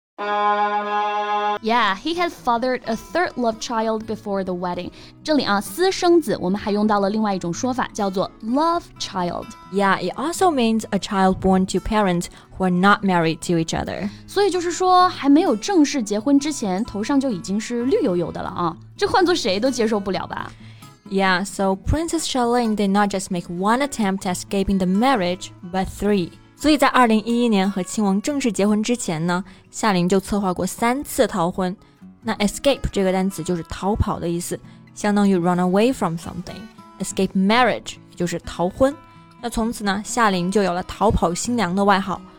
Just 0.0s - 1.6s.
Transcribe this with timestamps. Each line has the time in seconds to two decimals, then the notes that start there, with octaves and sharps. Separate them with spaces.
0.19 G#3
0.84 G#3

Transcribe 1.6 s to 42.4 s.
Yeah, he had fathered a third love child before the wedding. 这里啊，私生子我们还用到了另外一种说法，叫做 love child. Yeah, it also means a child born to parents who are not married to each other. 所以就是说，还没有正式结婚之前，头上就已经是绿油油的了啊！这换做谁都接受不了吧？Yeah, so Princess Charlene did not just make one attempt at escaping the marriage, but three. 所以在二零一一年和亲王正式结婚之前呢，夏琳就策划过三次逃婚。那 escape 这个单词就是逃跑的意思，相当于 run away from something。escape marriage 也就是逃婚。那从此呢，夏琳就有了逃跑新娘的外号